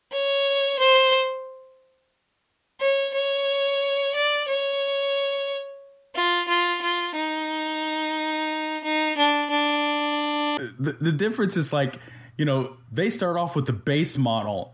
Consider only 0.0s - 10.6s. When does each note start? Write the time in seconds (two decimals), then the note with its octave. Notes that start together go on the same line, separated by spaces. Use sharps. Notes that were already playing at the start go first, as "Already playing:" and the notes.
0.12 C#5
0.79 C5
2.80 C#5
3.14 C#5
4.15 D5
4.48 C#5
6.15 F4
6.49 F4
6.82 F4
7.16 D#4
8.84 D#4
9.17 D4
9.50 D4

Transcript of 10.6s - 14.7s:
the the difference is like you know they start off with the base model